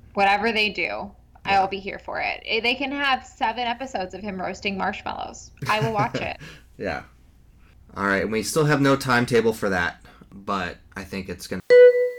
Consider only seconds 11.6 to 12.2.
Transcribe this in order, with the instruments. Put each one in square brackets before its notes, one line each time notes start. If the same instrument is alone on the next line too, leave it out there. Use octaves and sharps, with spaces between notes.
[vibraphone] B4